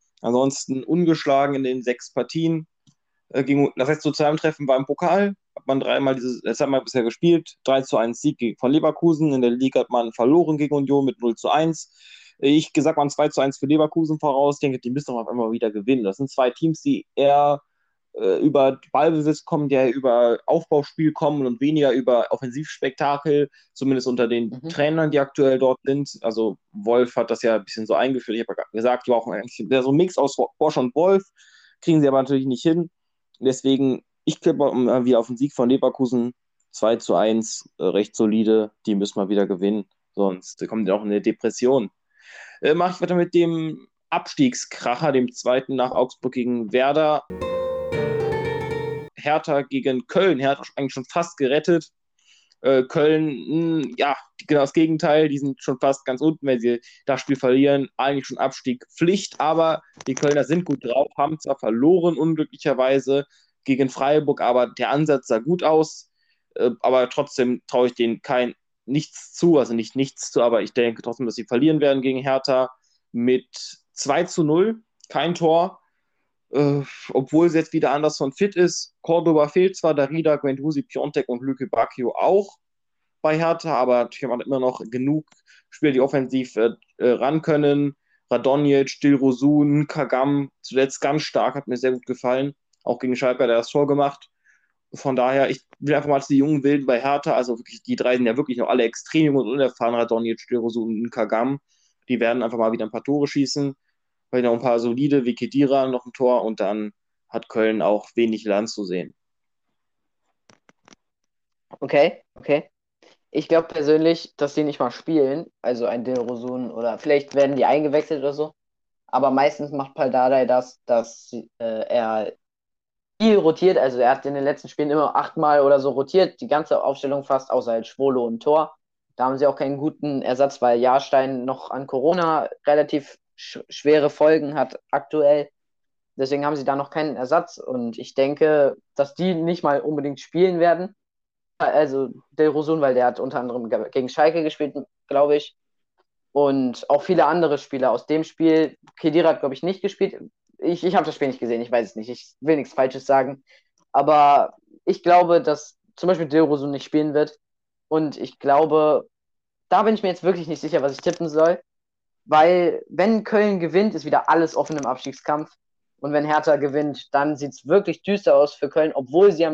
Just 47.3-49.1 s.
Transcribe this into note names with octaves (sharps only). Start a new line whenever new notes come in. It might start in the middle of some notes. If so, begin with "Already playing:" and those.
Already playing: D#2 D#3 F#3
C5
C3 D#3 A3 D4 A#4
G4
A4
A#4
A4
A#4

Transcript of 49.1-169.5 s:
Hertha gegen Köln. Hertha eigentlich schon fast gerettet. Äh, Köln, mh, hm, ja, genau das Gegenteil. Die sind schon fast ganz unten, wenn sie das Spiel verlieren. Eigentlich schon Abstieg Pflicht, aber die Kölner sind gut drauf, haben zwar verloren, unglücklicherweise gegen Freiburg, aber der Ansatz sah gut aus. Äh, aber trotzdem traue ich denen kein nichts zu, also nicht nichts zu, aber ich denke trotzdem, dass sie verlieren werden gegen Hertha mit 2 zu 0 kein Tor. Äh, obwohl jetzt wieder anders von fit ist. Cordoba fehlt zwar, Darida, Guendouzi, Piontek und Lüke Bacchio auch bei Hertha, aber natürlich haben wir immer noch genug Spieler, die offensiv äh, äh ran können. Radonjic, Dilrosun, Kagam, zuletzt ganz stark, hat mir sehr gut gefallen. Auch gegen Schalke hat er das Tor gemacht. Von daher, ich will einfach mal zu die jungen Wilden bei Hertha, also wirklich, die drei sind ja wirklich noch alle extrem jung und unerfahren, Radonjic, Dilrosun und Kagam. Die werden einfach mal wieder ein paar Tore schießen weil noch ein paar solide, wie Kedira noch ein Tor und dann hat Köln auch wenig Land zu sehen. Okay, okay. Ich glaube persönlich, dass die nicht mal spielen, also ein Dilrosun oder vielleicht werden die eingewechselt oder so. Aber meistens macht Paldadei das, dass äh, er viel rotiert. Also er hat in den letzten Spielen immer achtmal oder so rotiert, die ganze Aufstellung fast, außer halt Schwolo und Tor. Da haben sie auch keinen guten Ersatz, weil Jahrstein noch an Corona relativ sch schwere Folgen hat aktuell. Deswegen haben sie da noch keinen Ersatz und ich denke, dass die nicht mal unbedingt spielen werden. Also Del Rosun, weil der hat unter anderem gegen Schalke gespielt, glaube ich. Und auch viele andere Spieler aus dem Spiel. Kedira hat, glaube ich, nicht gespielt. Ich, ich habe das Spiel nicht gesehen, ich weiß es nicht. Ich will nichts Falsches sagen. Aber ich glaube, dass zum Beispiel Del Rosun nicht spielen wird. Und ich glaube, da bin ich mir jetzt wirklich nicht sicher, was ich tippen soll weil wenn Köln gewinnt, ist wieder alles offen im Abstiegskampf. Und wenn Hertha gewinnt, dann sieht es wirklich düster aus für Köln, obwohl sie am